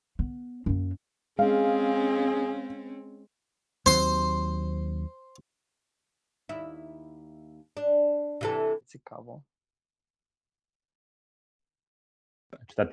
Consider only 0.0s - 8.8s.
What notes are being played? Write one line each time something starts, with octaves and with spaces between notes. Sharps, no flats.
B3
F#2 A#3
G#3 C4 C#4 G#4 F5
D#2 F#3 C4 C5 C6
D#2 E4
D4
C3 E3 A4